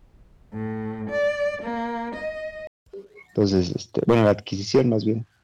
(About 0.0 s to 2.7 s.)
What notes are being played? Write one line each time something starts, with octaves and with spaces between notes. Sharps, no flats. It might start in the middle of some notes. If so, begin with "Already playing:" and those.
A2
D5
A#3
D#5